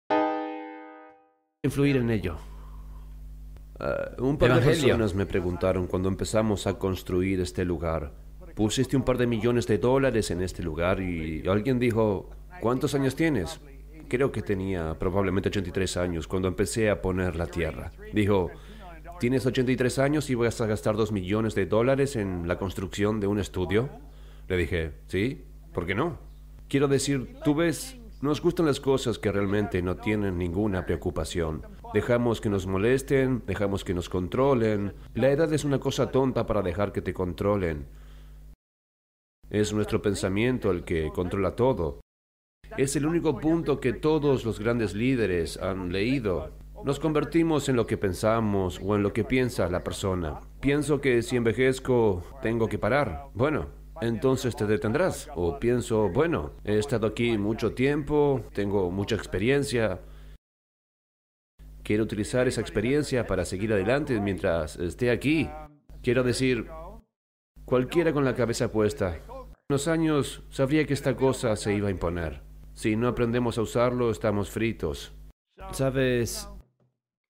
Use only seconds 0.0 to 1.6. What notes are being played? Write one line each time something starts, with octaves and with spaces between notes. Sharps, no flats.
D#4 G#4 B4 D#5 G5 A5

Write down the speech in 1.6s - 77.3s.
influir en ello. Ah, un par de personas me preguntaron cuando empezamos a construir este lugar. Pusiste un par de millones de dólares en este lugar y alguien dijo, ¿cuántos años tienes? Creo que tenía probablemente 83 años cuando empecé a poner la tierra. Dijo, ¿tienes 83 años y vas a gastar 2 millones de dólares en la construcción de un estudio? Le dije, sí, ¿por qué no? Quiero decir, tú ves, nos gustan las cosas que realmente no tienen ninguna preocupación. Dejamos que nos molesten, dejamos que nos controlen. La edad es una cosa tonta para dejar que te controlen. Es nuestro pensamiento el que controla todo. Es el único punto que todos los grandes líderes han leído. Nos convertimos en lo que pensamos o en lo que piensa la persona. Pienso que si envejezco tengo que parar. Bueno, entonces te detendrás. O pienso, bueno, he estado aquí mucho tiempo, tengo mucha experiencia. Quiero utilizar esa experiencia para seguir adelante mientras esté aquí. Quiero decir, cualquiera con la cabeza puesta. En los años sabría que esta cosa se iba a imponer. Si no aprendemos a usarlo, estamos fritos. Sabes,